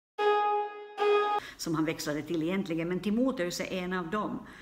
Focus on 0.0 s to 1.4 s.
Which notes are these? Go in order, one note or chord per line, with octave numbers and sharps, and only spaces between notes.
G#4
G#4